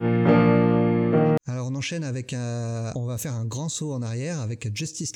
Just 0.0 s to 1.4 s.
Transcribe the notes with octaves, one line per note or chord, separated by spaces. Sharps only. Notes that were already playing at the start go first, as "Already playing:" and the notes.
Already playing: A#2 F3 A#3 D4
A#2 F3 A#3 D4
D#3 A#3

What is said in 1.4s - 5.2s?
Alors on enchaîne avec un, on va faire un grand saut en arrière avec Justice